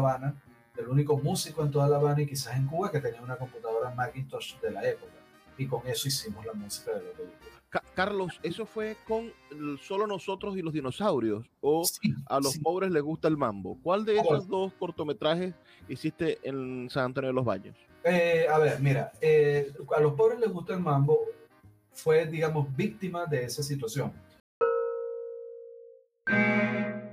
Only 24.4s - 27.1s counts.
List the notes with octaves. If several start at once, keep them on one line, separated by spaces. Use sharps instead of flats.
A#4 C5
B2 G#3 A3 G6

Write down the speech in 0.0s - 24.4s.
Habana, el único músico en toda La Habana y quizás en Cuba que tenía una computadora Macintosh de la época. Y con eso hicimos la música de la película. Ca Carlos, ¿eso fue con solo nosotros y los dinosaurios? ¿O sí, a los sí. pobres les gusta el mambo? ¿Cuál de esos dos cortometrajes hiciste en San Antonio de los Baños? Eh, a ver, mira, eh, a los pobres les gusta el mambo fue, digamos, víctima de esa situación.